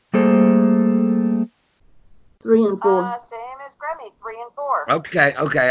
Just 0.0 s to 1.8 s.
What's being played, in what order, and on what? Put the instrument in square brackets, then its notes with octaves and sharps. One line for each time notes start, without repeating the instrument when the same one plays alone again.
[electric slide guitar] G3 A3 A#3 G#4 A4 C5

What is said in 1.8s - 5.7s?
Three and four. Uh, same three and four. Okay, okay.